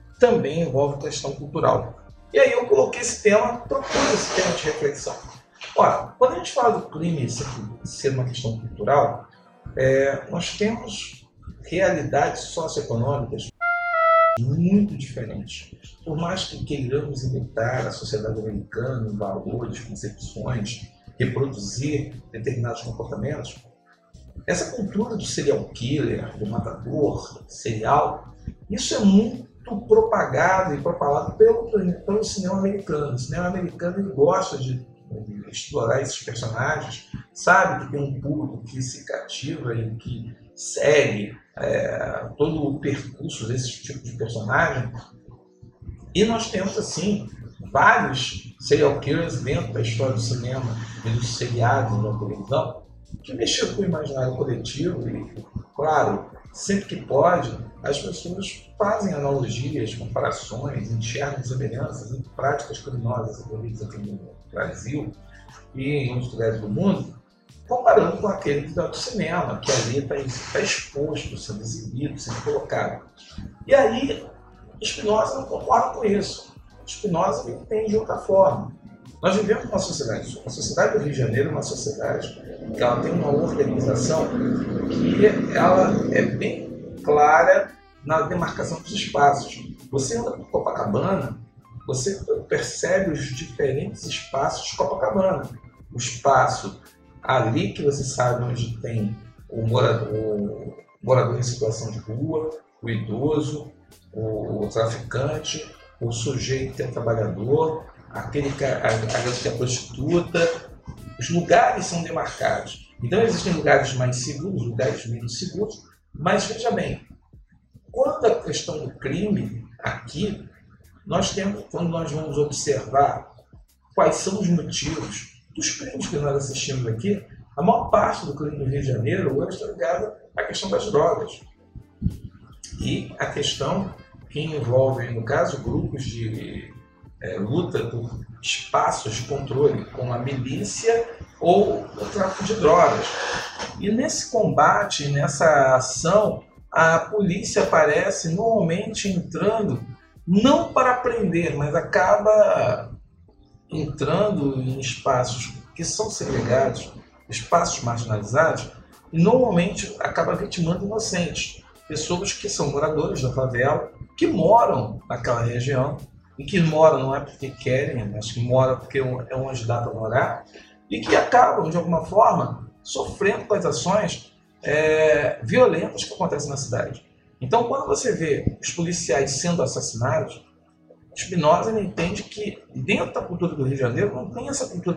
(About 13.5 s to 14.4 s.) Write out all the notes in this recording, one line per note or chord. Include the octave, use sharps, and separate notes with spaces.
F5
E5